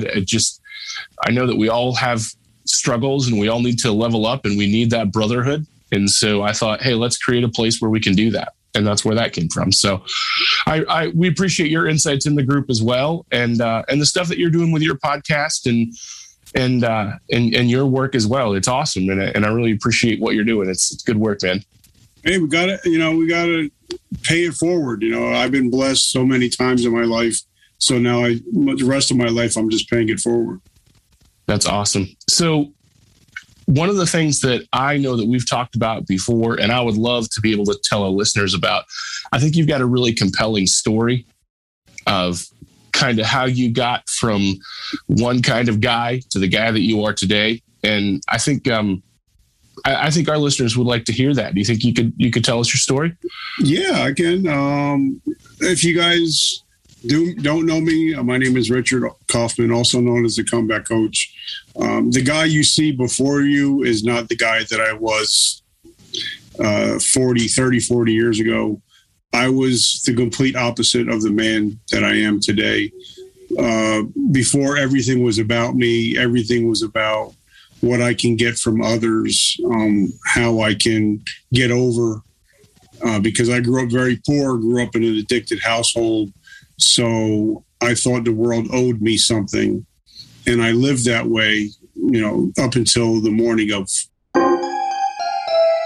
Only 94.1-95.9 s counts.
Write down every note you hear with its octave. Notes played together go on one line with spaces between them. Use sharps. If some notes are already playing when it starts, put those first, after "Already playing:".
C#4 F4 C5 G5
G#5
G5
F5
E5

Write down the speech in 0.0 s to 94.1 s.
It just, I know that we all have struggles and we all need to level up and we need that brotherhood. And so I thought, hey, let's create a place where we can do that. And that's where that came from. So I, I we appreciate your insights in the group as well. And, uh, and the stuff that you're doing with your podcast and, and, uh, and, and your work as well. It's awesome. And, and I really appreciate what you're doing. It's, it's good work, man. Hey, we got to, you know, we got to pay it forward. You know, I've been blessed so many times in my life. So now I, the rest of my life, I'm just paying it forward. That's awesome. So one of the things that I know that we've talked about before, and I would love to be able to tell our listeners about, I think you've got a really compelling story of kind of how you got from one kind of guy to the guy that you are today. And I think um, I, I, think our listeners would like to hear that. Do you think you could you could tell us your story? Yeah, I can. Um, if you guys do don't know me, uh, my name is Richard Kaufman, also known as the comeback coach. Um, the guy you see before you is not the guy that I was uh, 40, 30, 40 years ago. I was the complete opposite of the man that I am today. Uh, before everything was about me, everything was about what I can get from others, um, how I can get over. Uh, because I grew up very poor, grew up in an addicted household. So I thought the world owed me something. And I lived that way, you know, up until the morning of